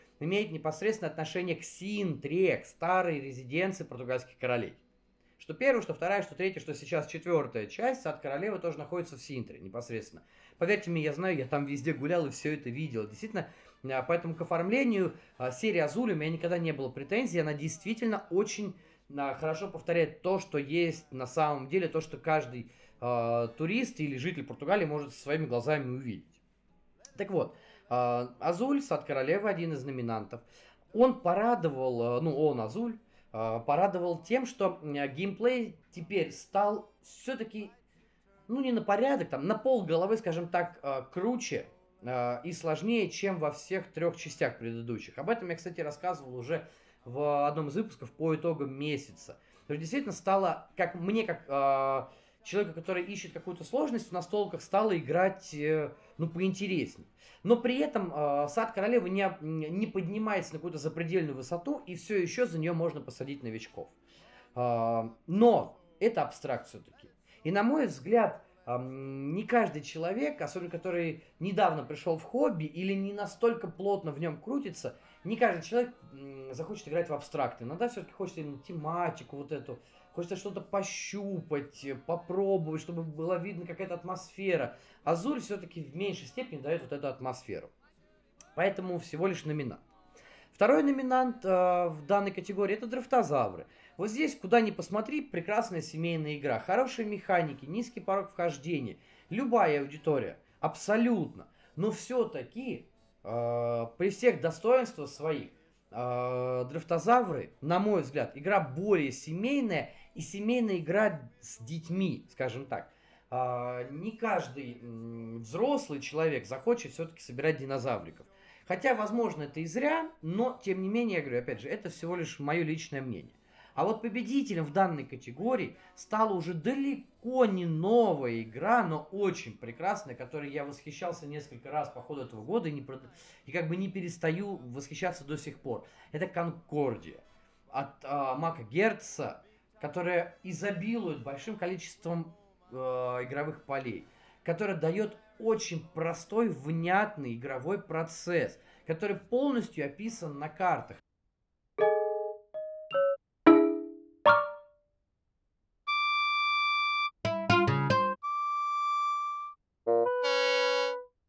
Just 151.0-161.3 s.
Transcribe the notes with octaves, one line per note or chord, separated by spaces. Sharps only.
G#4 A4 D#5 G#5
D#5
C#5 E6 F7
D4 E4 G#4 E5 E6 D7
D5 A#5 C#6 D6 F6
D6
E4
F4
C#3
C5
D6
A#2
B4
C#4